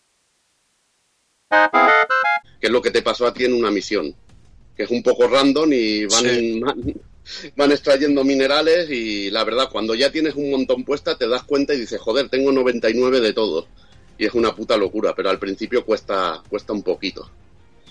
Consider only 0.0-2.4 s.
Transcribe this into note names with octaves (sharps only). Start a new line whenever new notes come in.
D#4 C5 D#5 F#5 G#5
B3 C4 E4 G#4 F5
A4 D#5 F5 F#5
C5 E6 F#6
F5 G#5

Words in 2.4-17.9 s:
que es lo que te pasó a ti en una misión que es un poco random y van, Sí. van, van extrayendo minerales y la verdad, cuando ya tienes un montón puesta, te das cuenta y dices, joder, tengo 99 de todo. Y es una puta locura, pero al principio cuesta, cuesta un poquito.